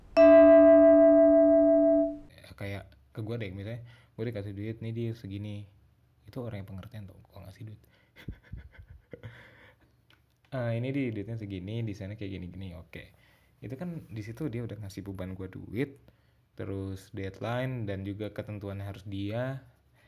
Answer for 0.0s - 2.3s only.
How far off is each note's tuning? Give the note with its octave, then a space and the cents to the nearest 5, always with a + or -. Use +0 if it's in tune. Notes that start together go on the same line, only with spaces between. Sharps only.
D4 +0 E5 +0